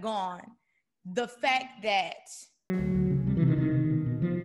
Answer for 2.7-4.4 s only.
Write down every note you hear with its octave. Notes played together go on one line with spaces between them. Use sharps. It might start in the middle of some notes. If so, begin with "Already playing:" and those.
Already playing: F#3
D2
D2
C#3
C3 G3
E3
C3
D#3
C3 D#3
C3
B2
B2
B2 F3